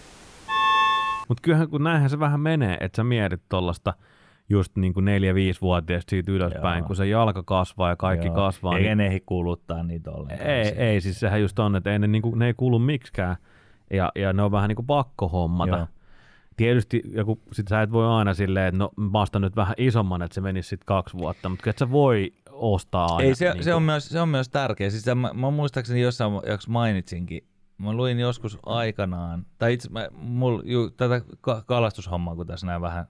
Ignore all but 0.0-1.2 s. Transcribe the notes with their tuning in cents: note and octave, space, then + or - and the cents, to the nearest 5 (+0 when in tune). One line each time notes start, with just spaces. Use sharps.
A5 +0 C#6 -35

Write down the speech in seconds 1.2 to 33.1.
mutta kyllähän kun näinhän se vähän menee, että sä mietit tuollaista just niin kuin neljä, viisi vuotiaasta siitä ylöspäin, Joo. kun se jalka kasvaa ja kaikki Joo. kasvaa. Eikä niin, ne kuluttaa niitä ollenkaan. ei, ei, siis sehän just on, että ei ne, niin kuin, ne ei kuulu miksikään ja, ja ne on vähän niin kuin pakko hommata. Joo. Tietysti joku, sit sä et voi aina silleen, että no mä ostan nyt vähän isomman, että se menisi sitten kaksi vuotta, mutta et sä voi ostaa aina. Ei, se, niin se, on myös, se on myös tärkeä. Siis mä, mä muistaakseni jossain jaksossa mainitsinkin, mä luin joskus aikanaan, tai itse mä, mul, ju, tätä ka- kalastushommaa, kun tässä näin vähän